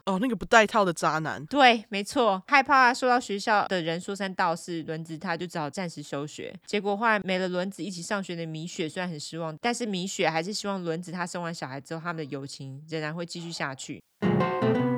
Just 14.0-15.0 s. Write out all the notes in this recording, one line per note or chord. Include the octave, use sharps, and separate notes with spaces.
D2 A#2 F3 F#3 G#3
F#4 C5
B2 A3 C4
C3 B3